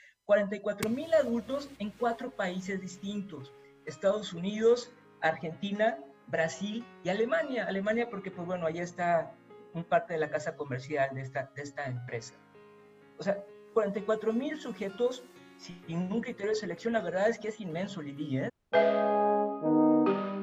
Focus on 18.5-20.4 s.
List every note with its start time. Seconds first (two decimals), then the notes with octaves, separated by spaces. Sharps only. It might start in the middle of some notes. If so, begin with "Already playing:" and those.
18.73 G#3 C#4 G#4 B4 E5
19.62 D#3 B3 D#4
20.06 G3 G4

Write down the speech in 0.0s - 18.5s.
44 mil adultos en cuatro países distintos, Estados Unidos, Argentina, Brasil y Alemania. Alemania porque, pues bueno, ahí está un parte de la casa comercial de esta, de esta empresa. O sea, 44 mil sujetos sin un criterio de selección, la verdad es que es inmenso, Lili, ¿eh?